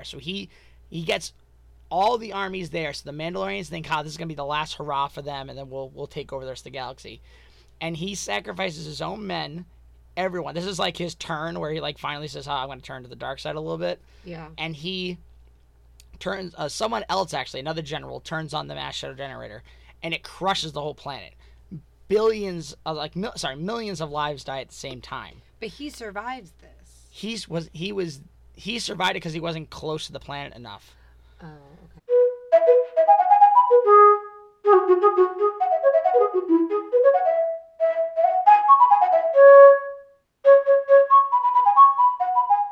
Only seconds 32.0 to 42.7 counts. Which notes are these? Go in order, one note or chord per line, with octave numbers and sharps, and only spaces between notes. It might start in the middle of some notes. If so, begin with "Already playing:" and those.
B4
E5
B4
E5
G#5
F#5
G#5
G#5
B5
B4
G#4
G#4
F#4
F#4
G#4
F#4
G#4
F#5
E5
C#5
E5
F#5
B4
G#4
F#4
E4
G#4
B4
C#5
F#5
E5
E5
E5
F#5
G#5
C#6
B5
G#5
F#5
E5
C#5
C#5
C#5
C#5
C#6
B5
B5
B5
G#5
C#6
B5
F#5
B5
G#5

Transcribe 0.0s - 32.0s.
So he he gets all the armies there. So the Mandalorians think, "Ah, this is gonna be the last hurrah for them, and then we'll we'll take over the rest of the galaxy." And he sacrifices his own men, everyone. This is like his turn where he like finally says, "Ah, I'm gonna turn to the dark side a little bit," yeah. and he turns uh, someone else actually another general turns on the mass shadow generator and it crushes the whole planet billions of like mil- sorry millions of lives die at the same time But he survives this. he's was he was he survived it because he wasn't close to the planet enough Oh, okay.